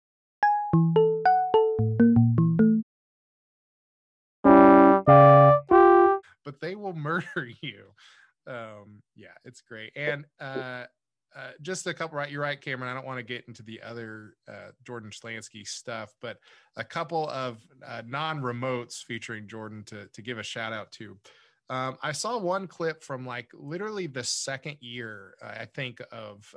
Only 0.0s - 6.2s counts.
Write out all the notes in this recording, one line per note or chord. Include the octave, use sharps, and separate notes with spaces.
G#5
E3
A4
F#5
A4
A2
A#3
A#2
E3
A3
G3 C#4 E4
C#3 D5 F5 G5
F4 G4